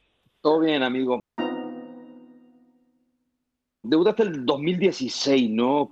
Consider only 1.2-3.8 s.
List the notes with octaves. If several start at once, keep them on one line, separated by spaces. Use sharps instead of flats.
B3 C4 D#4 F4 A#5